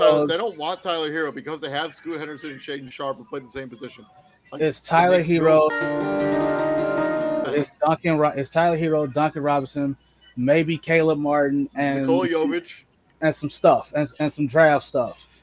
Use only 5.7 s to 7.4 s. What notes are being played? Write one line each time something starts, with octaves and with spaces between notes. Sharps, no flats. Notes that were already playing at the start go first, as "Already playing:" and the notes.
Already playing: D4 A#4
D3 F4
G3 D4
D3 G4
D#4
G3 D4 F4
D3 D#4
G3 D4 F4
F3 D#4
A#3 D4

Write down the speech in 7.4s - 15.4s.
sense. It's Duncan. It's Tyler Herro. Duncan Robinson. Maybe Caleb Martin and Nikola Jovic, and some stuff and, and some draft stuff.